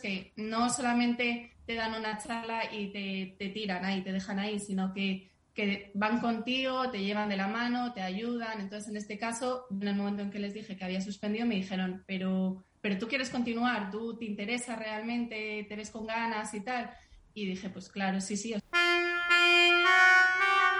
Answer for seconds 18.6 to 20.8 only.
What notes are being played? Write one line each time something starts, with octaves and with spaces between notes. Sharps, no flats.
F4
F4
F#4
G4
F#4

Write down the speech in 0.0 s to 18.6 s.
que no solamente te dan una charla y te, te tiran ahí, te dejan ahí, sino que, que, van contigo, te llevan de la mano, te ayudan. Entonces, en este caso, en el momento en que les dije que había suspendido, me dijeron, pero, pero tú quieres continuar, tú te interesa realmente, te ves con ganas y tal. Y dije, pues claro, sí, sí, o